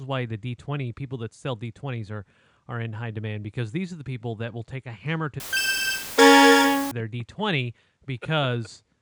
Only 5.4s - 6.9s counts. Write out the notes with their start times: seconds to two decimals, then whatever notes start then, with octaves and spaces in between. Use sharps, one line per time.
5.53 G6 E7
6.19 C#4 A#4 G#6 A6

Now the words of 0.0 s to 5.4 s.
is why the D20 people that sell D20s are are in high demand because these are the people that will take a hammer to